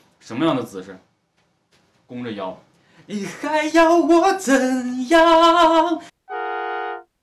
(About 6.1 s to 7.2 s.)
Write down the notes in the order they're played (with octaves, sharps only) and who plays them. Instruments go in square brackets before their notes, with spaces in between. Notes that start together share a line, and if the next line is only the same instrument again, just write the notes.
[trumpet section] F4 G#4 A#4 F#5